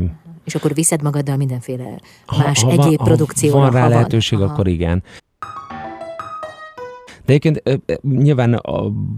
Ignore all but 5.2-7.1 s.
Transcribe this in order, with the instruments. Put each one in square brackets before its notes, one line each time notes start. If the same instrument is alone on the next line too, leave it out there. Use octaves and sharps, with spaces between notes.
[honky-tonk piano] D#6
C#6
D#2
E4
E5
D#6
D#5
B4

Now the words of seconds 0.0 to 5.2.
Uh-huh és akkor viszed magaddal mindenféle más ha, ha egyéb van, produkcióra. Van rá ha lehetőség, van. akkor igen.